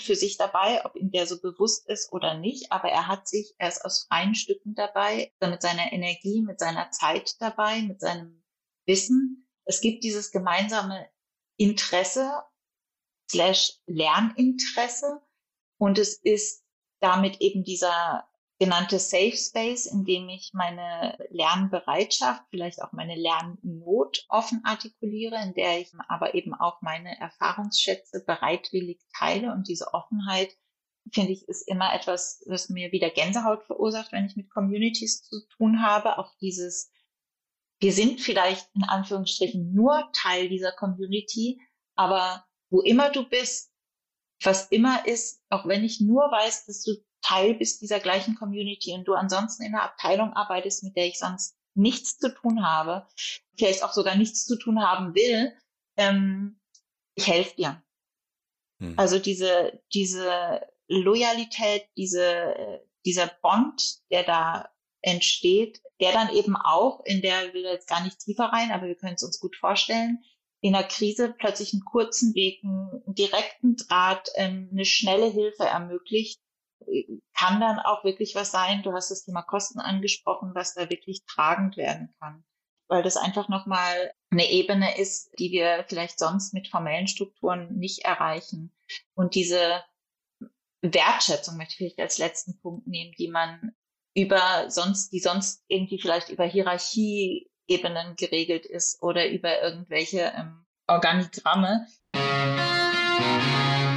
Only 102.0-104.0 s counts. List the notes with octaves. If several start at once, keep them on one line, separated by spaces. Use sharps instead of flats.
C#3
F4
F4
B2 D#4
C#3 G#4